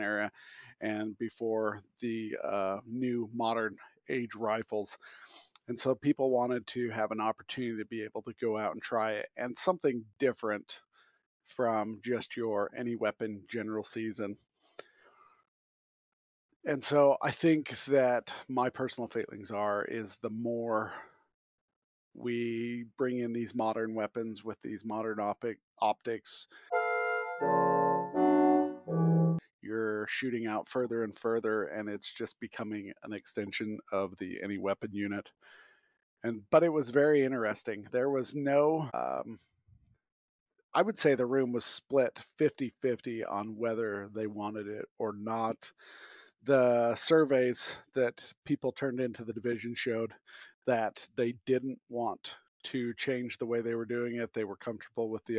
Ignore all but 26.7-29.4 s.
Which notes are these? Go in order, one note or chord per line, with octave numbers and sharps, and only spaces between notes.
A4 B4 F5
A#2 C#3 F3 F4 A5
F#2 F#3 B3 D4
C2 G#2 E3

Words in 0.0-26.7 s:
era and before the uh, new modern age rifles. And so people wanted to have an opportunity to be able to go out and try it and something different from just your any weapon general season. And so i think that my personal feelings are is the more we bring in these modern weapons with these modern optic, optics.